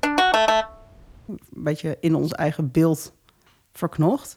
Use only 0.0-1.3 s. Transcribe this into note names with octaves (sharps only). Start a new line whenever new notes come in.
D4
F#4
A3
A3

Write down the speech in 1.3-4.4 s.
Een beetje in ons eigen beeld verknocht.